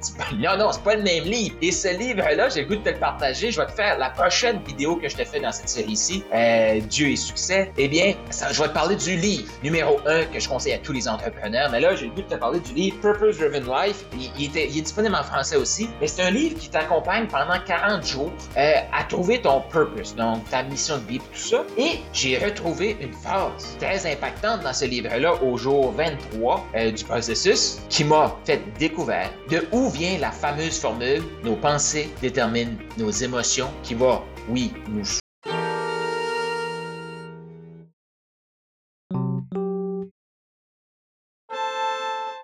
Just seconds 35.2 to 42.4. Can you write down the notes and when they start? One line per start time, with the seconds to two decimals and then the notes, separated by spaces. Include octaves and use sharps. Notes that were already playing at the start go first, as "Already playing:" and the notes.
35.46 E2 G4 A4 A#4 F6
39.11 C3 F#3
39.52 F#3 G4
41.51 A4 C5 A5